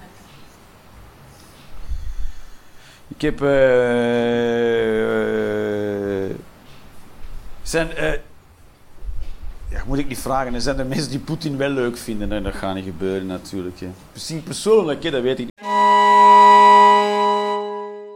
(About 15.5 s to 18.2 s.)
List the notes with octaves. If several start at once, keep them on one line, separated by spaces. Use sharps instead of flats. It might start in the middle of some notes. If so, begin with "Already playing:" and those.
G#3 B5